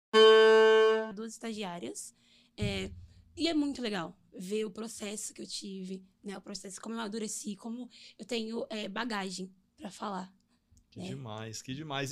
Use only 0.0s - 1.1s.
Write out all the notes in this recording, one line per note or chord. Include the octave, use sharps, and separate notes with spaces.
A3